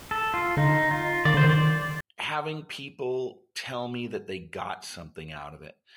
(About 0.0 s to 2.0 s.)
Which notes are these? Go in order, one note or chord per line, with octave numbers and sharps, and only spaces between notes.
A4
F4
D3 D#4
F4
D#3 D5
D3 C5
D#3
D5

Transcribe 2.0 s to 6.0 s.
having people tell me that they got something out of it.